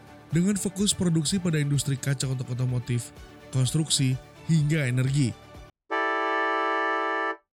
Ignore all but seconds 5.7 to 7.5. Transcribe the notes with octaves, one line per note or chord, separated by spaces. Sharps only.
E4 G4 A4 D5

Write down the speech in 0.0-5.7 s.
dengan fokus produksi pada industri kaca untuk otomotif, konstruksi, hingga energi.